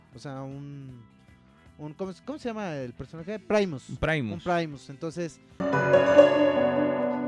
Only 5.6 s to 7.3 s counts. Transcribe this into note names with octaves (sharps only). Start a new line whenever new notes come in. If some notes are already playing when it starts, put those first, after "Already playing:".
Already playing: F#2 F#3 C#4 D5
C#3 B4
F#2 C#5
D5
D4 C#5
D4
B3
D4
B3